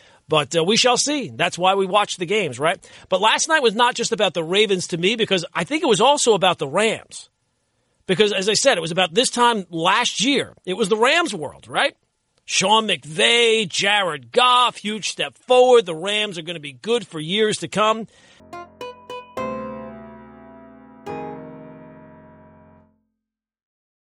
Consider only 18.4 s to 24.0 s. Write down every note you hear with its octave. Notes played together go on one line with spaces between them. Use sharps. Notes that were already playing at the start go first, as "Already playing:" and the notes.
Already playing: F1 F2
F4
B4
B4
D2 C3 G3 B3 C5
F1 F2 D#3 G#4